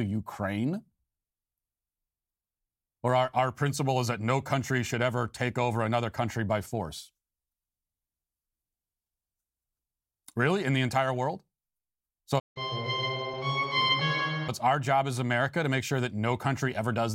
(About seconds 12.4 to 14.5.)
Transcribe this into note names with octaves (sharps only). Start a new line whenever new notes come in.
C3 C6
A#2
C3 C6
C3
C#3 C#6
A#2 C6
C3
C#3
D#3 C#5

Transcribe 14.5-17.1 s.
it's our job as America to make sure that no country ever does